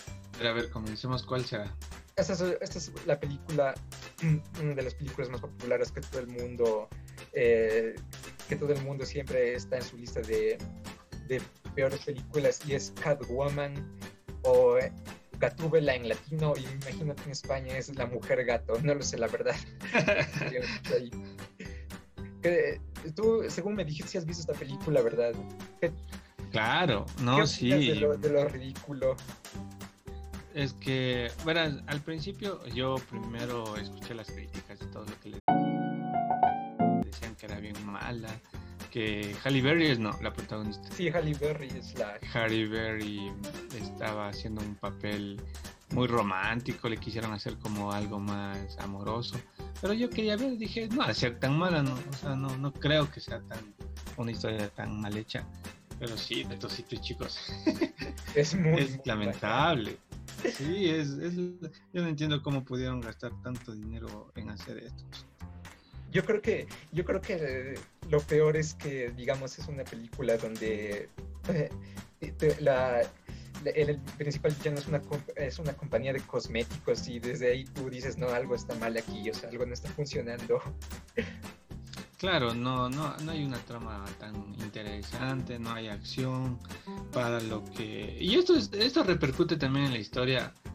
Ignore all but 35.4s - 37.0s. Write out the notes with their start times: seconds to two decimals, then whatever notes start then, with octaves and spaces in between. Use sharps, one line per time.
35.48 D3 F3 A#3 C#4 F#5
36.14 F5
36.30 F#5
36.43 F#5
36.47 G5
36.79 A#2 F3 A3 C4 F5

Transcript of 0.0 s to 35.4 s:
A ver, comencemos, ¿cuál será? Esta es, la película, una de las películas más populares que todo el mundo, eh, que todo el mundo siempre está en su lista de, de peores películas y es Catwoman o Gatúbela en latino y me imagino que en España es la mujer gato, no lo sé la verdad. Tú, según me dijiste, si has visto esta película, ¿verdad? claro, no, sí. De lo, de lo, ridículo. Es que, verás, al principio yo primero escuché las críticas y todo lo que le